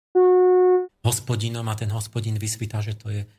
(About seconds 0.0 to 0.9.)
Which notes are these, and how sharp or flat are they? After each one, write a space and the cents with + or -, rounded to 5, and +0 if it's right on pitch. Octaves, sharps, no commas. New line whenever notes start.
F#4 -25